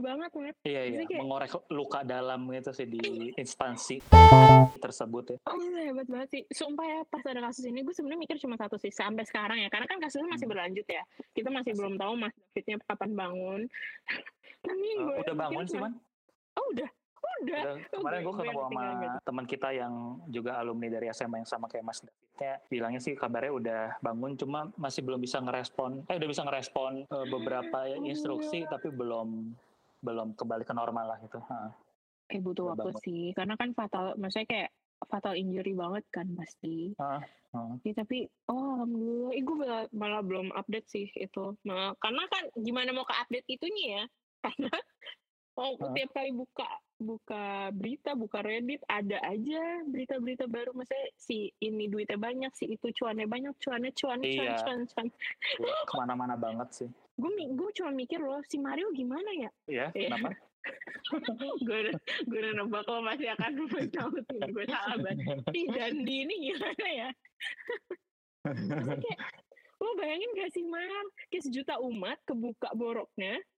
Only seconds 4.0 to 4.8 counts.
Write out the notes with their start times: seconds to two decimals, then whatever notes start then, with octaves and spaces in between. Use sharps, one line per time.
4.13 E2 A4
4.32 C3
4.49 C3